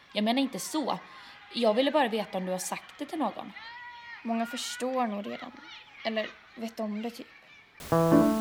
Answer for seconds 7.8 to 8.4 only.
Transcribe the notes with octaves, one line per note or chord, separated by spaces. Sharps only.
E3
A3 D4 E4